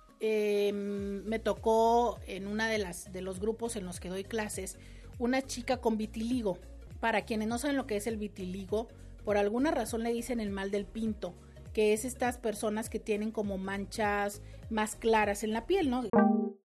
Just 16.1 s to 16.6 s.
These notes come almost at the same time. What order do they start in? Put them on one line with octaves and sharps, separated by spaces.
A#3 G#3 G4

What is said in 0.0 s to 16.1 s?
eh, me tocó en una de las de los grupos en los que doy clases una chica con vitiligo. Para quienes no saben lo que es el vitiligo, por alguna razón le dicen el mal del pinto, que es estas personas que tienen como manchas más claras en la piel, ¿no?